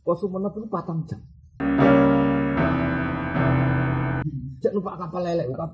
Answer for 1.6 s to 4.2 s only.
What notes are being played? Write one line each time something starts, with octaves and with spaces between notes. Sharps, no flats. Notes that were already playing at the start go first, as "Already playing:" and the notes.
Already playing: C#2 C#3 G3 A#3 C#4
C#2 C#3 G3 A#3 C#4
F1 E2 C3
F1 E2 C3